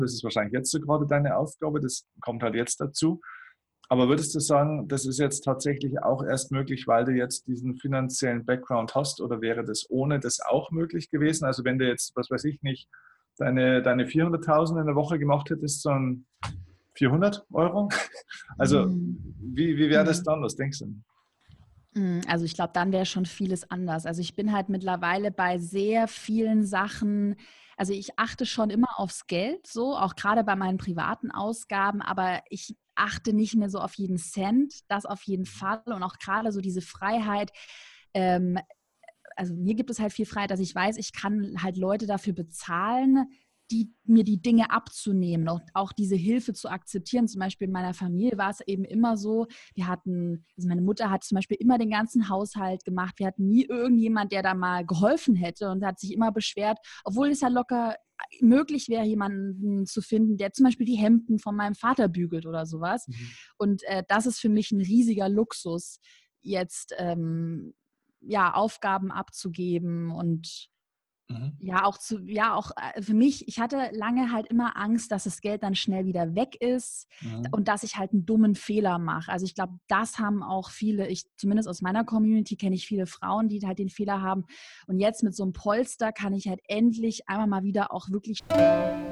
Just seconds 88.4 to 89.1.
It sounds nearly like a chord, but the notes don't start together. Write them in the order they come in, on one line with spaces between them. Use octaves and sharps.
E4 D4 F3